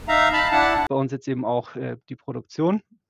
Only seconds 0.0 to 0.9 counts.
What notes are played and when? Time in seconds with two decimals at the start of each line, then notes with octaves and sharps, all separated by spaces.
0.08 D#4 E5 F5 A#5
0.33 F5 A5 B5
0.52 D4 E4 F#5 A5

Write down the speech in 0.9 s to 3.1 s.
bei uns jetzt eben auch äh, die Produktion.